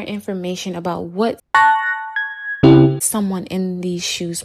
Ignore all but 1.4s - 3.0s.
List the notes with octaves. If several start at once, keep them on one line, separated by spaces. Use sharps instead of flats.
A5 C#6 F#6 A#6
G#6
C#3 C4 E4 G4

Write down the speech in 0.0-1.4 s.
information about what